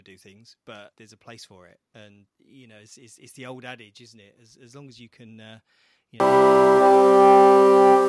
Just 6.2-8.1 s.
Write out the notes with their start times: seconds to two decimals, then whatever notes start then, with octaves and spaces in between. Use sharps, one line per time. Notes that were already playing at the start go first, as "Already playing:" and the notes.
Already playing: C3 G3 E4 G4
6.78 G3 C4 G4